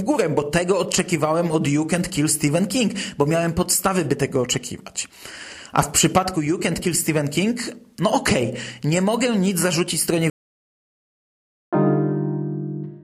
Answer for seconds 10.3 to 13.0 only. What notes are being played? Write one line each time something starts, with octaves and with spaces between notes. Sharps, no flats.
D3 G3 D#4 F4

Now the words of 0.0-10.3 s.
górę, bo tego oczekiwałem od You Can't Kill Stephen King, bo miałem podstawy, by tego oczekiwać. A w przypadku You Can't Kill Stephen King, no okej, okay, nie mogę nic zarzucić stronie